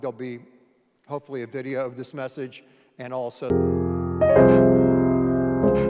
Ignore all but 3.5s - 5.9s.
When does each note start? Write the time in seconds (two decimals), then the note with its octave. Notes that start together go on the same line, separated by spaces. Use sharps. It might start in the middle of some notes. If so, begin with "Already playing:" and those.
Already playing: F2 C3 F3 G4 G#4 A#4
4.21 D#5
4.29 C#5
4.36 C2 C3 F3 G#4 C5
5.62 C#2 C#3 F3 G#4 C5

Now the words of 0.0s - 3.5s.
There'll be hopefully a video of this message and also